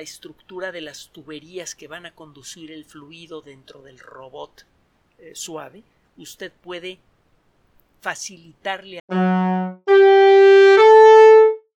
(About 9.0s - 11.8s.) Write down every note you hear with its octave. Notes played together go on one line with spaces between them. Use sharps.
F#3
G4
A4